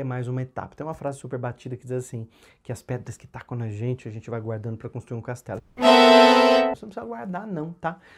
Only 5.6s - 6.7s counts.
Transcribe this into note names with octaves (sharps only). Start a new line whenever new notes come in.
B3 C4 A4 A#4 E5 F#5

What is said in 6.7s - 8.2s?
Você não precisa guardar não, tá?